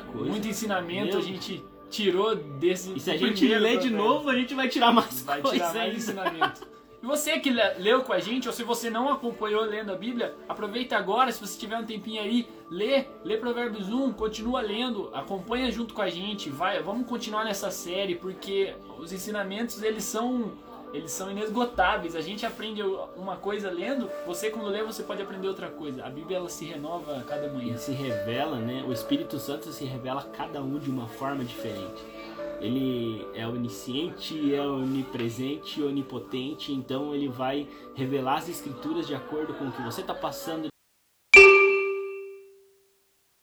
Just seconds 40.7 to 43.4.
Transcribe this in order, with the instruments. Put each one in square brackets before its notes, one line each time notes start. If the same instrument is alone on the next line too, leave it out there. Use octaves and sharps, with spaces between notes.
[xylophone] G4 D7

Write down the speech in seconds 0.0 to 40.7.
coisa. Muito ensinamento Meu. a gente tirou desse E se a gente ler de novo, a gente vai tirar mais vai coisa tirar mais ensinamento. E você que le- leu com a gente, ou se você não acompanhou lendo a Bíblia, aproveita agora, se você tiver um tempinho aí, lê, lê Provérbios 1, continua lendo, acompanha junto com a gente, vai, vamos continuar nessa série, porque os ensinamentos, eles são eles são inesgotáveis. A gente aprende uma coisa lendo, você quando lê, você pode aprender outra coisa. A Bíblia ela se renova a cada manhã. Ele se revela, né? O Espírito Santo se revela a cada um de uma forma diferente. Ele é onisciente, é onipresente, onipotente, então ele vai revelar as escrituras de acordo com o que você está passando,